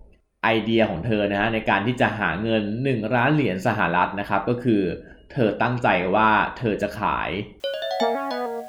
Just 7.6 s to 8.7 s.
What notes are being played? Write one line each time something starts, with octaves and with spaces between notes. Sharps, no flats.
C#5
D#5
E5
F#5
A#3 E5 G#5
C#4
B3 D#5 F#5
A#3